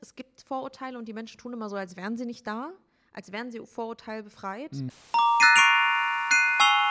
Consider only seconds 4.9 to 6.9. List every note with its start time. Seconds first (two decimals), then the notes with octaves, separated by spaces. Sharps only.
5.14 A#5 D6
5.40 E6 F#6 A6 A#6 C7 D#7
5.56 C#6 C7 D7 F7
6.31 F#6 C7 D#7
6.60 G#5 C#6 E6 C7 F7 G7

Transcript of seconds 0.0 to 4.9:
Es gibt Vorurteile und die Menschen tun immer so, als wären sie nicht da, als wären sie vorurteilbefreit. Mhm.